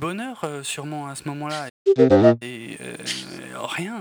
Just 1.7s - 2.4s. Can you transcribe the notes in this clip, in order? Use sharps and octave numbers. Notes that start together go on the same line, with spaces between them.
G4
C3 A#4
G2 C5
A#2 D#5